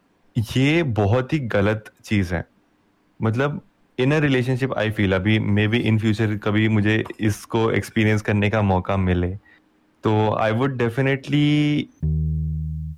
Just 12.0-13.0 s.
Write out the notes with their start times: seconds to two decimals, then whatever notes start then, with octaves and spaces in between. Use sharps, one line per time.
12.03 D#2